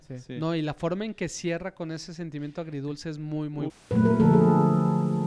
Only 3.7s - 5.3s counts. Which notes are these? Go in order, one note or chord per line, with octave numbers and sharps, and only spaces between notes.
A#2 F#3 A3 B4
A#4
D3 F3 A3 A4
G#4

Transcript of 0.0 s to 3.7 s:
Sí. No, y la forma en que cierra con ese sentimiento agridulce es muy muy Uh,